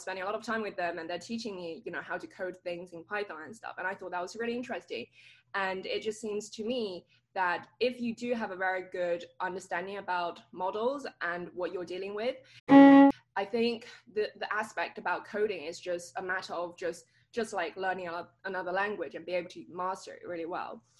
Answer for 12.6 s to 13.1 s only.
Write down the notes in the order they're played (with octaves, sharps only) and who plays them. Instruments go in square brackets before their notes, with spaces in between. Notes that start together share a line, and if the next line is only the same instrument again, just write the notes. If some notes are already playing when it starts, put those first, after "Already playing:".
[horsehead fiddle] C#4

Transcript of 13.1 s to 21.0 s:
I think the, the aspect about coding is just a matter of just just like learning a, another language and be able to master it really well.